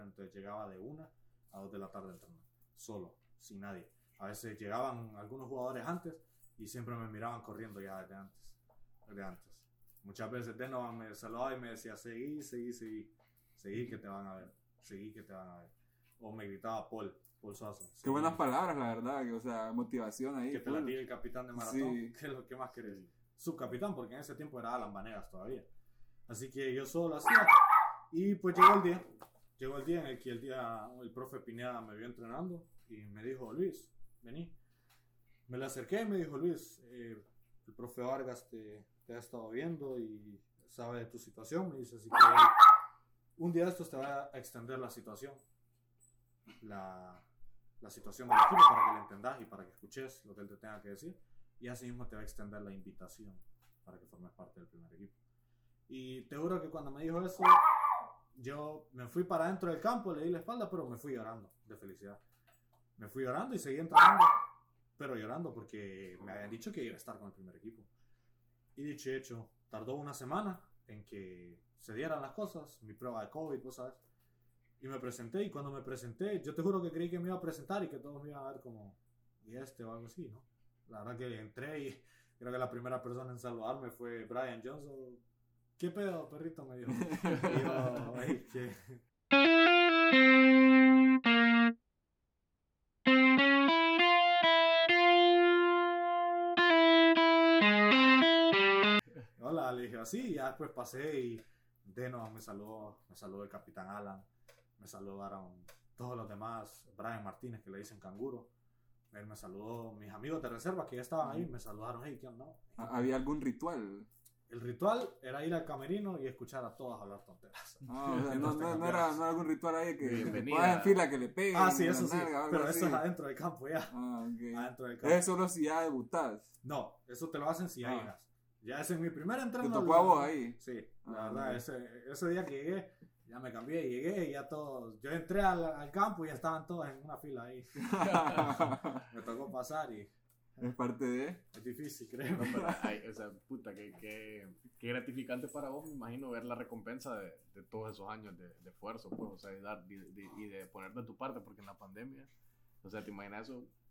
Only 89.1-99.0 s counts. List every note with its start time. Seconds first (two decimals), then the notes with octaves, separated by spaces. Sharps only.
89.33 C#4
89.45 E4
89.67 F4
89.89 E4
90.13 C4
91.26 A#3
93.07 C4
93.38 C#4
93.68 E4
93.99 F4
94.43 E4
94.89 F4
96.59 F4
96.71 E4
97.17 E4
97.61 G#3
97.92 C4
98.22 E4
98.53 G3
98.83 G#3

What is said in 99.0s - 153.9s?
Hola, le dije así, y ya después pasé y Deno me saludó, me saludó el capitán Alan, me saludaron todos los demás, Brian Martínez, que le dicen canguro. Él me saludó, mis amigos de reserva que ya estaban ahí, me saludaron, hey, ¿qué onda? ¿Ha- ¿Había algún ritual? El ritual era ir al camerino y escuchar a todos hablar tonteras. Ah, o sea, no, no- no era, no era algún ritual ahí que, pongas en fila, que le peguen. Ah, sí, eso la sí, pero así. eso es adentro del campo ya. Ah, ok. Adentro del campo. Es solo si ya debutás. No, eso te lo hacen si ya Ah. llegas. Ya ese es mi primer entreno. Te tocó a vos ahí. Sí, la Ah, verdad, ok. ese, ese día que llegué, ya me cambié, llegué y ya todos. Yo entré al, al campo y ya estaban todos en una fila ahí. Me tocó pasar y es parte de. es difícil, creo. No, pero, ay, o sea, puta, qué, qué, qué gratificante para vos, me imagino, ver la recompensa de, de todos esos años de, de esfuerzo, pues, o sea, y, dar, de, y de poner de tu parte, porque en la pandemia, o sea, te imaginas eso,